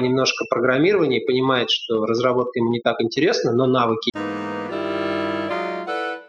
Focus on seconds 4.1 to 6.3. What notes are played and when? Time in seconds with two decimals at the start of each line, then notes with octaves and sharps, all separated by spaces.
4.16 G#2 E3 A#3 B3 D#4
4.70 G2 D#3 G3 E4 F4
5.49 F#3 G#3 D#4 F4 D5
5.87 E4 A4 B4 D5 F#5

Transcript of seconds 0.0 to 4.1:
немножко программирования понимает, что разработка ему не так интересна, но навыки